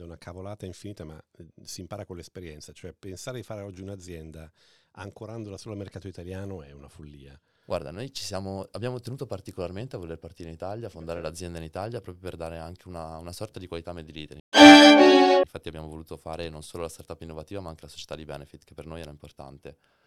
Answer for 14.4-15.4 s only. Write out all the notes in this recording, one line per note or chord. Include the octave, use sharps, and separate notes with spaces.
A3 D4 G5 G6 G#6
C#4 F#4 C#5